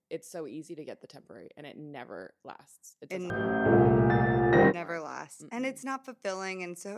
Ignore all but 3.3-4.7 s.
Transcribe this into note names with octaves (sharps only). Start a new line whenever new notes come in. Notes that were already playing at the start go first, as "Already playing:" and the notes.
Already playing: A1 A2 F#3 G6
C2 A#2 A3
A6
D#3 G3 C4 A#6